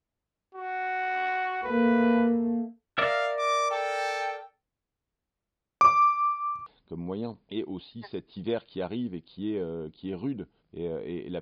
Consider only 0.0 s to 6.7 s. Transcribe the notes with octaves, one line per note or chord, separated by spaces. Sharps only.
F#4
A3 A#3 B4
A#4 D5 E5 F5
D6
A4 G5
D6